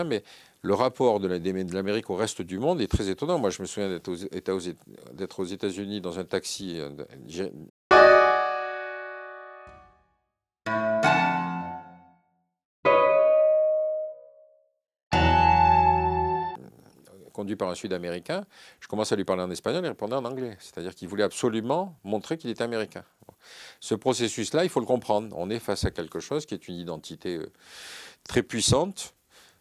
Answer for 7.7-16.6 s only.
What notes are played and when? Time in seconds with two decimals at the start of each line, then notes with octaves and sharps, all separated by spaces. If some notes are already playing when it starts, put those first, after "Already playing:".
7.91 F#4 D5 D#5 G#5
10.66 A2
11.03 F2 F#5 G#5 A5
12.85 B4 C#5 D#5
15.13 E2 E3 F#3 G#5 A5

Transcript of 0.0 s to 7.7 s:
Mais le rapport de l'Amérique au reste du monde est très étonnant. Moi, je me souviens d'être aux États-Unis dans un taxi euh,